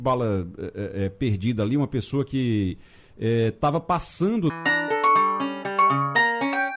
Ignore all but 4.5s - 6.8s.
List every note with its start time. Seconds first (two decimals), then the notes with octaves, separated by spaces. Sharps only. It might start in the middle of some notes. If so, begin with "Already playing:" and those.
Already playing: E3
4.65 D4 A#5
4.90 A4
5.04 C#6
5.15 G3
5.40 C#4
5.65 G3
5.79 C#6
5.90 C#3
6.15 A#3 A#5
6.41 C#4
6.53 G5